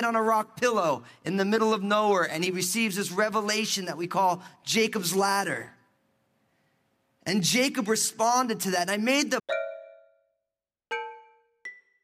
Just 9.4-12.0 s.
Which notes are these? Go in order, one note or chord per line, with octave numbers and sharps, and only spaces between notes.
C#5 D#5 E5 F6 F#6 D7
A#4 A5 G6 C#7 D7
B6